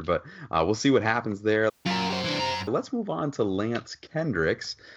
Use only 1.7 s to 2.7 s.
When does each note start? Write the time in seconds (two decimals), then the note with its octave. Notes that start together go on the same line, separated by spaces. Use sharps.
1.86 F#2 F4 A#4
2.10 G4 C5
2.25 E3 D4
2.40 F#2 A#5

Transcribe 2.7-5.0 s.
Let's move on to Lance Kendricks.